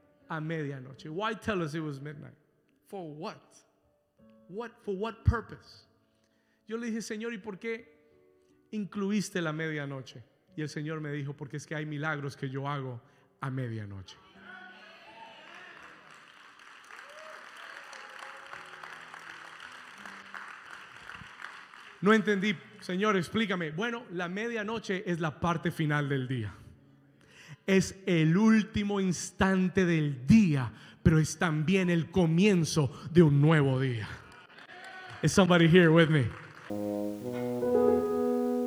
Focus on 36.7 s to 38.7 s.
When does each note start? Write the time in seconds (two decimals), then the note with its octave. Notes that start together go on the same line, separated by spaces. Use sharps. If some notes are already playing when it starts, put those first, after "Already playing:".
Already playing: G#2 D#5
37.21 B2
37.62 B3 B4
37.75 G#4
37.88 G#4
38.01 B3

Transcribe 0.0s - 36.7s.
a medianoche? Why tell us it was midnight? For what? What, for what purpose? Yo le dije, Señor, ¿y por qué incluiste la medianoche? Y el Señor me dijo, porque es que hay milagros que yo hago a medianoche. No entendí, Señor, explícame. Bueno, la medianoche es la parte final del día. Es el último instante del día, pero es también el comienzo de un nuevo día. Is somebody here with me?